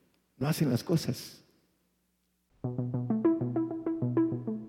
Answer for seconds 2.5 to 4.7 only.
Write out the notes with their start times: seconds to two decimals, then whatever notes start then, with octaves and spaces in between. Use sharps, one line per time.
2.64 B2
2.78 B2
2.94 B2
3.10 A3
3.25 E4
3.41 B2
3.56 E4
3.71 E4
3.86 E4
4.02 B2
4.17 E4
4.32 B2
4.47 A3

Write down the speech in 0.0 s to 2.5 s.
No hacen las cosas.